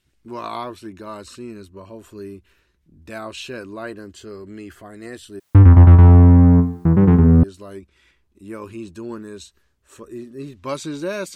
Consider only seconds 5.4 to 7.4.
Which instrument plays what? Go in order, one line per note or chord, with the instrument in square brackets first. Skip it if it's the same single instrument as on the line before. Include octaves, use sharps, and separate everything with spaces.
[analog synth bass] G2
F2
F2
F2
F2
E2
G2
F2
E2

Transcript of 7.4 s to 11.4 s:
It's like, yo, he's doing this. He's busting his ass.